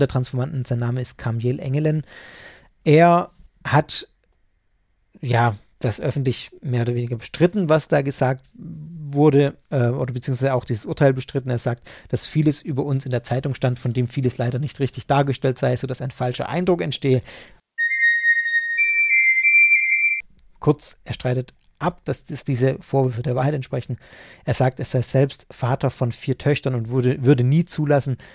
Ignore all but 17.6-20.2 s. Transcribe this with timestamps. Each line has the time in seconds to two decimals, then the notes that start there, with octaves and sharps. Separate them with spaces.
17.78 A#6
17.90 C7
18.01 A#6
18.44 A#6
18.78 D7
19.10 C7
19.43 D7
19.75 C7
19.92 D7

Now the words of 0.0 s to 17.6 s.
der Transformanten, sein Name ist Kamiel Engelen. Er hat ja das öffentlich mehr oder weniger bestritten, was da gesagt wurde, äh, oder beziehungsweise auch dieses Urteil bestritten. Er sagt, dass vieles über uns in der Zeitung stand, von dem vieles leider nicht richtig dargestellt sei, sodass ein falscher Eindruck entstehe.